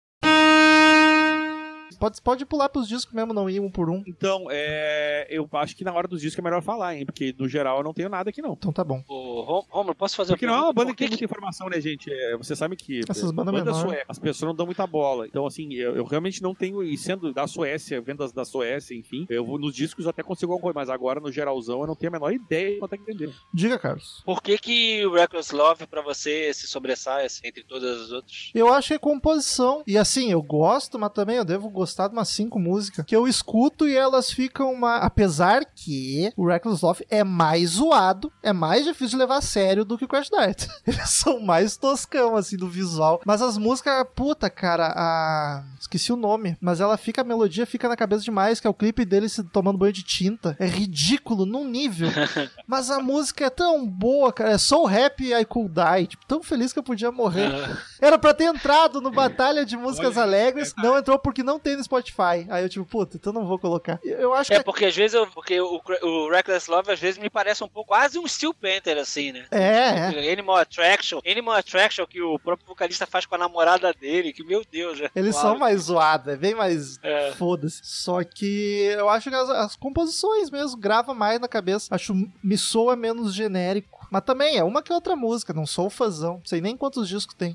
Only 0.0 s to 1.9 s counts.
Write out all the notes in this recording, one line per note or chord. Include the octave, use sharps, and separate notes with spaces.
D#4